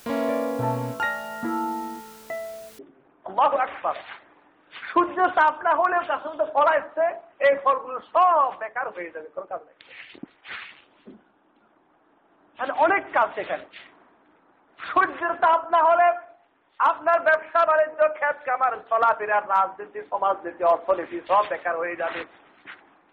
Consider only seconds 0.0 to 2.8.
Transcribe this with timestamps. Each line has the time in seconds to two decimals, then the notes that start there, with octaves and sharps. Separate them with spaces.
0.06 E3 A#3 C#4 C6
0.29 D5
0.59 B2 A3 A5
1.00 D5 G#5 A5 F6 A#6
1.43 A#3 E4 A4
2.30 E5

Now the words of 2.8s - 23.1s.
বাবু একবার সূর্যের তাপ না হলেও তার সঙ্গে ফল আসছে, এই ফলগুলো সব বেকার হয়ে যাবে, কোনো কাজ নেই। অনেক কাজ সেখানে সূর্যের তাপ না হলে আপনার ব্যবসা বাণিজ্য খ্যাত কামার চলাফেরার রাজনীতি, সমাজনীতি, অর্থনীতি সব বেকার হয়ে যাবে।